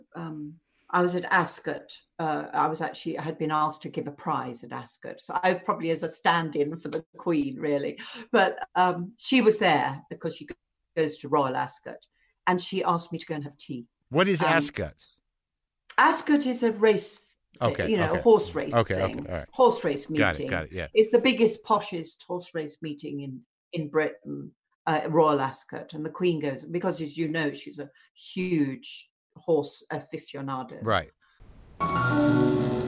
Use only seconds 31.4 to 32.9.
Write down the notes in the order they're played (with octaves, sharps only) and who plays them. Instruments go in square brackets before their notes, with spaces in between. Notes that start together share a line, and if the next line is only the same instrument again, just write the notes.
[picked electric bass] E2 F3 [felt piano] C#6
[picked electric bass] B2 [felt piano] F6
[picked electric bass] D3 A#3 [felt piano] D4
[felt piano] B2
[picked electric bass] C#2
G#1 D2